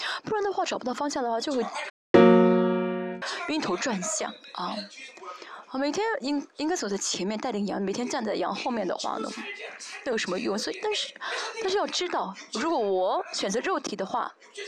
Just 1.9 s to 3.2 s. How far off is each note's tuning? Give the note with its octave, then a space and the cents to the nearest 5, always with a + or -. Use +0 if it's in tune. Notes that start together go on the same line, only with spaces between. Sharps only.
F#3 -20 A#3 +0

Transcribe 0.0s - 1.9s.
不然的话找不到方向的话就会